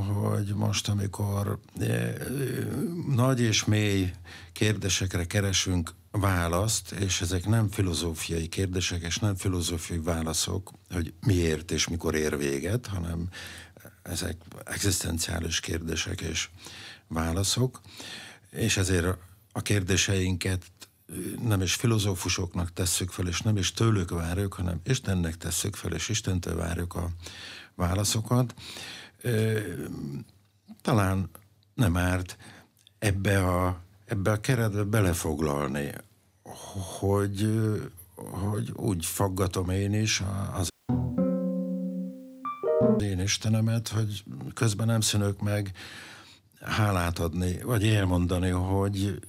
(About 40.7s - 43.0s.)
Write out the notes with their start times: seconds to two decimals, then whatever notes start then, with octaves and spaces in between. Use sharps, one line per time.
40.89 E2 B2
41.18 F#3 C4
42.45 D6
42.63 G4 A#4 D#5
42.81 B2 G#3 A3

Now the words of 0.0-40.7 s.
hogy most, amikor eh, nagy és mély kérdésekre keresünk választ, és ezek nem filozófiai kérdések, és nem filozófiai válaszok, hogy miért és mikor ér véget, hanem ezek egzisztenciális kérdések és válaszok, és ezért a kérdéseinket nem is filozófusoknak tesszük fel, és nem is tőlük várjuk, hanem Istennek tesszük fel, és Istentől várjuk a válaszokat. Talán nem árt ebbe a, ebbe a keretbe belefoglalni, hogy, hogy úgy faggatom én is az